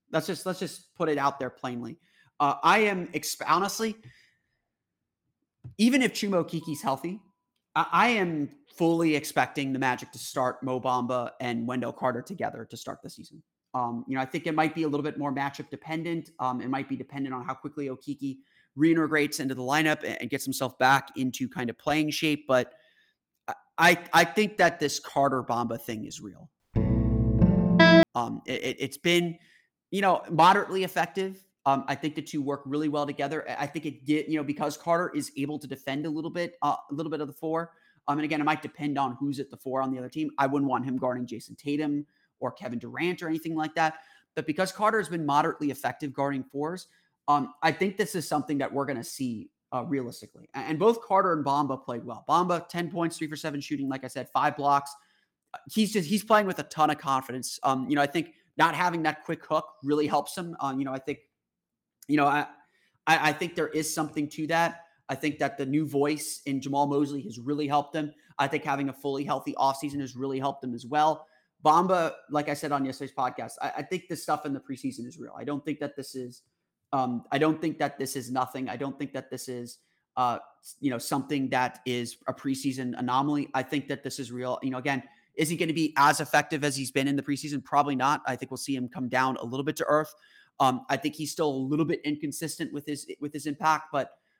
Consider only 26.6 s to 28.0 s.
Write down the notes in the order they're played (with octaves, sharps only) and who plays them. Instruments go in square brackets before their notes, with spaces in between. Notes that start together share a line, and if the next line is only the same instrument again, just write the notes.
[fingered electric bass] B1 A2
F3 G3 A3
[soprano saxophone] E4